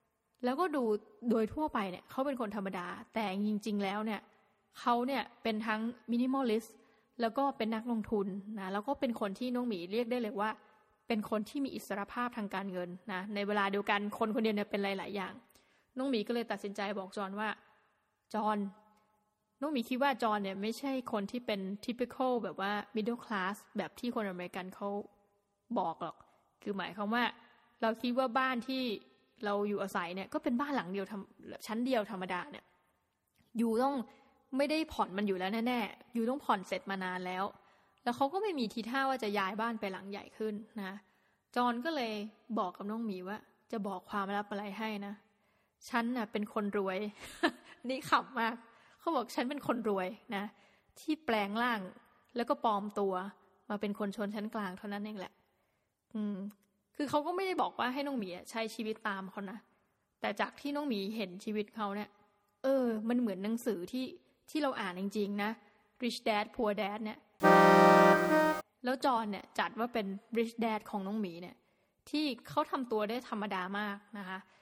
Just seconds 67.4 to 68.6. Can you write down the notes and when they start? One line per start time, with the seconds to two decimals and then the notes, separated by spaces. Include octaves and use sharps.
67.43 F3 G3 D#4 G4
68.30 D#4